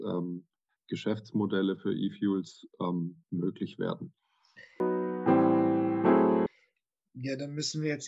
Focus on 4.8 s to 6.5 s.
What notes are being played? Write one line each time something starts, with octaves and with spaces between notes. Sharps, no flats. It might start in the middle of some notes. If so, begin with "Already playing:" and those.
Already playing: F#3 B3 D#4 F#4
A2 E3 G3 C4
F#3 A3 C4 E4 G#4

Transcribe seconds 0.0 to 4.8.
ähm, Geschäftsmodelle für E-Fuels ähm, möglich werden.